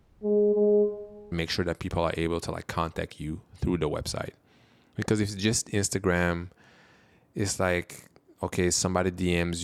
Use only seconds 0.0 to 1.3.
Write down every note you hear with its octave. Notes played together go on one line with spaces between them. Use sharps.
G#3
G#3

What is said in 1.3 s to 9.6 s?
make sure that people are able to like contact you through the website because if it's just instagram it's like okay somebody dms